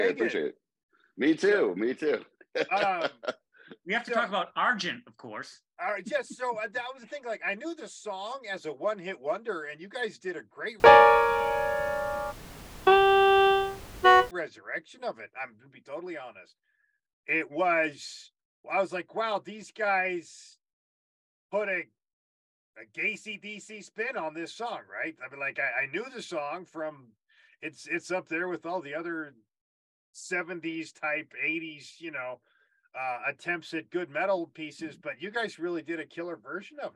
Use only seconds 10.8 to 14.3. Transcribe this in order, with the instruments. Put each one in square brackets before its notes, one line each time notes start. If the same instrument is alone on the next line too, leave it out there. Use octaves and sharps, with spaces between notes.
[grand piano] A#4 C#5 D5 G#5
[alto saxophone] G4
[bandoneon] F#4 [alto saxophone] B4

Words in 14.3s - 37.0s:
resurrection of it. I'm to be totally honest. It was. I was like, wow, these guys put a a GayC/DC spin on this song, right? I mean, like I, I knew the song from it's it's up there with all the other 70s type 80s you know uh attempts at good metal pieces but you guys really did a killer version of